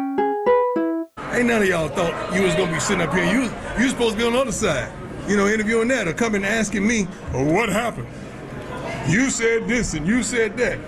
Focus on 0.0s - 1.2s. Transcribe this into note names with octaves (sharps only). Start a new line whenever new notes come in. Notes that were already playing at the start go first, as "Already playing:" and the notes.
Already playing: C#4 G5
G#4
B4
E4